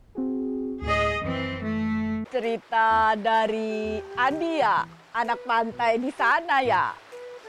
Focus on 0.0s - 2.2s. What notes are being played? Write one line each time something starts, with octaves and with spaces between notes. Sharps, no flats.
C4 F#4 G#4
D2 A2 G#4 D#5
F#2 E3 C4
A3